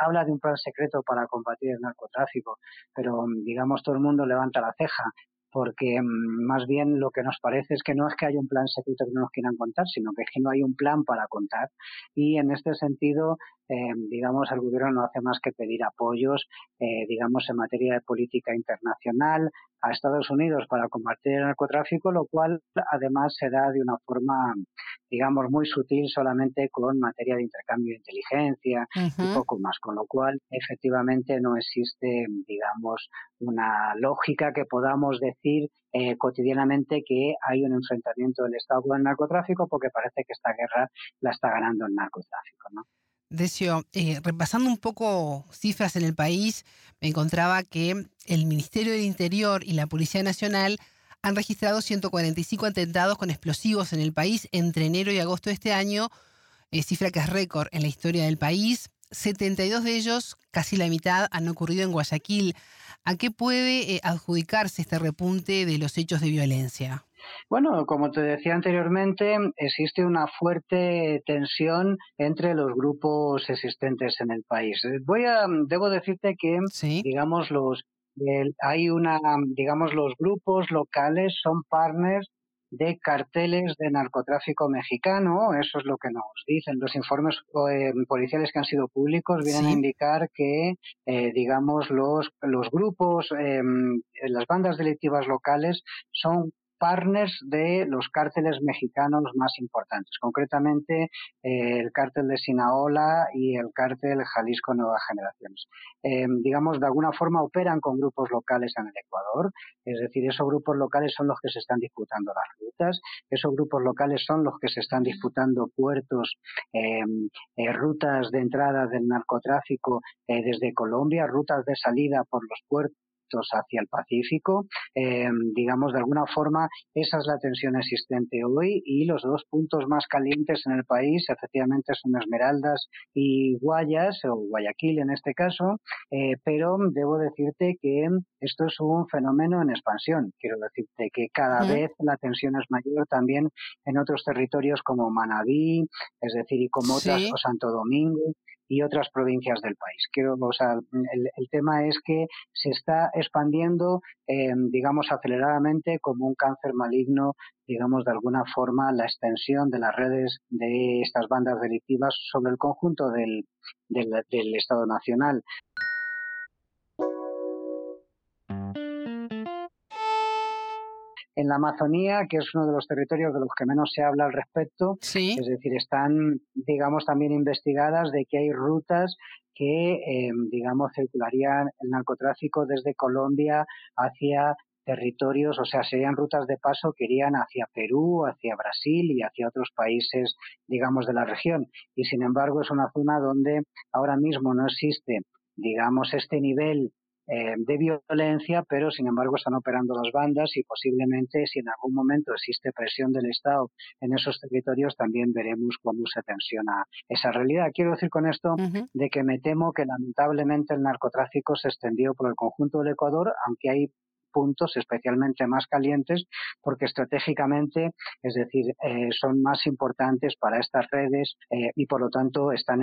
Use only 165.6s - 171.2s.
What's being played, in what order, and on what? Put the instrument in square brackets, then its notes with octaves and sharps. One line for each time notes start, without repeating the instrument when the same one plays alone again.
[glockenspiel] F#6 A#6
[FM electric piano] D#4 F#4 B4 C#5
[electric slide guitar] G2
D4
A#3
A3
F4
[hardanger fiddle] A4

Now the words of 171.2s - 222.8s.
En la Amazonía, que es uno de los territorios de los que menos se habla al respecto, es decir, están, digamos, también investigadas de que hay rutas que, eh, digamos, circularían el narcotráfico desde Colombia hacia territorios, o sea, serían rutas de paso que irían hacia Perú, hacia Brasil y hacia otros países, digamos, de la región. Y sin embargo, es una zona donde ahora mismo no existe, digamos, este nivel eh, de violencia, pero sin embargo están operando las bandas y posiblemente si en algún momento existe presión del Estado en esos territorios también veremos cómo se tensiona esa realidad. Quiero decir con esto de que me temo que lamentablemente el narcotráfico se extendió por el conjunto del Ecuador, aunque hay puntos especialmente más calientes porque estratégicamente, es decir, eh, son más importantes para estas redes eh, y por lo tanto están